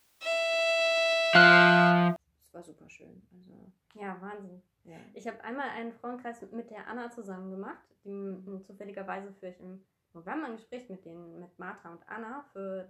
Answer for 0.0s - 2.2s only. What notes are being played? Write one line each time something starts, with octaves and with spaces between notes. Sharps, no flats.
E5
F3 F5 F6 F#6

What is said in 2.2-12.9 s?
das war super schön. Also, ja, Wahnsinn. Ja. Ich habe einmal einen Frauenkreis mit der Anna zusammen gemacht. Die zufälligerweise führe ich im November ein Gespräch mit, den, mit Martha und Anna für